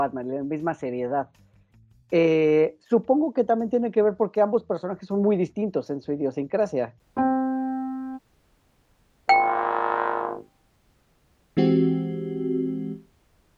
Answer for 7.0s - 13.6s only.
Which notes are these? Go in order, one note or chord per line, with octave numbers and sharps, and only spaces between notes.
C4 G5
G#1 A#2 G5
E3 G#3 C4 F#4 G4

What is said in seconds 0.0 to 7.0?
Batman, la misma seriedad. Eh, supongo que también tiene que ver porque ambos personajes son muy distintos en su idiosincrasia.